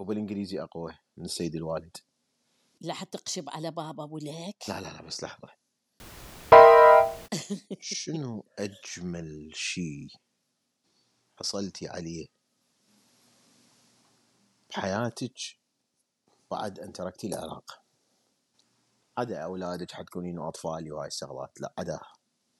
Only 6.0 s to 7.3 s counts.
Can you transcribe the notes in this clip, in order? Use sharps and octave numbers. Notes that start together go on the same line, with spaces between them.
A#4 D#5 E5 G5 B5 C6